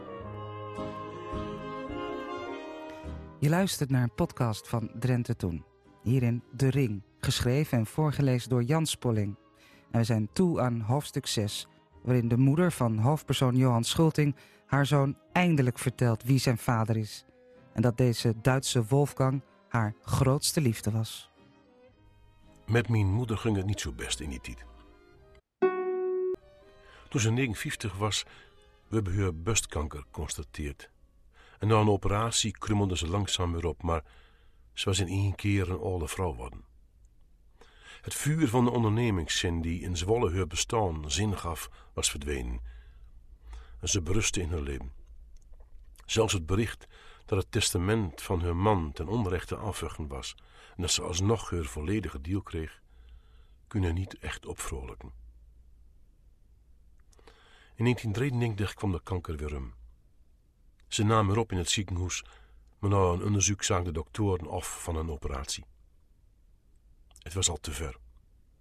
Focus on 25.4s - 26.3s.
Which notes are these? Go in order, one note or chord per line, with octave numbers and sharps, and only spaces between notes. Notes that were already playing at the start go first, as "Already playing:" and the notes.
F#4